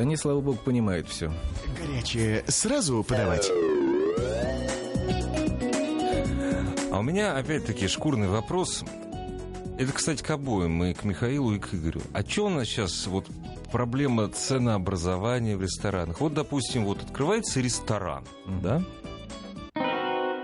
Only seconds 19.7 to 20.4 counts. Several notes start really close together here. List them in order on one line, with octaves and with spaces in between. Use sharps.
D#4 C4 B4 A#4 F#4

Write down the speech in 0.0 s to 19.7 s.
Они, слава богу, понимают все. Горячее сразу подавать. А у меня, опять-таки, шкурный вопрос. Это, кстати, к обоим, и к Михаилу, и к Игорю. А что у нас сейчас вот проблема ценообразования в ресторанах? Вот, допустим, вот открывается ресторан, да?